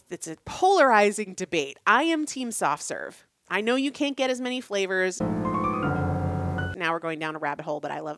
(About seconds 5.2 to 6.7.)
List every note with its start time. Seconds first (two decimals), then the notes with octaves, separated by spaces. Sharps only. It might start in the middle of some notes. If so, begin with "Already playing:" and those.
Already playing: A#1 G#2 F3 A3
5.45 C6
5.54 C#6
5.64 D6
5.74 D#6
5.83 F#1 F2 D3 F6
6.58 F#6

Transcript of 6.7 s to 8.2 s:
Now we're going down a rabbit hole, but I love